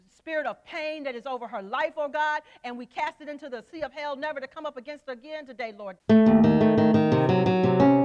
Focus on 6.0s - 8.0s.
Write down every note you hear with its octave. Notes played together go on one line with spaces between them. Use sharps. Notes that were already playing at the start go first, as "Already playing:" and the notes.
A3
D#2
D#3
A3
D#3
D#3
C3
F#3
F#3
C3
C#4